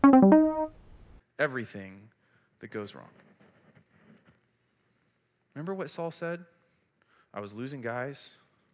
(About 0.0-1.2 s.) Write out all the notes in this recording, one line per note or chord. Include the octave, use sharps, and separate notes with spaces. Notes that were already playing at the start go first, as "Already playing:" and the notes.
C#4
C4
G3
D#4